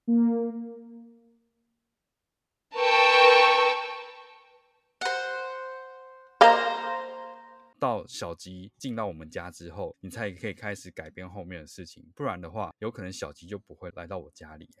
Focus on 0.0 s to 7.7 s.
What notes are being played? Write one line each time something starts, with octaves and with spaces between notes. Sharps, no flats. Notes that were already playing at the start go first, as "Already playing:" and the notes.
A#3
A#4 B4 G5 A5 C#6 E6
C5 F#5
A#3 C5 D#5 F5 A#5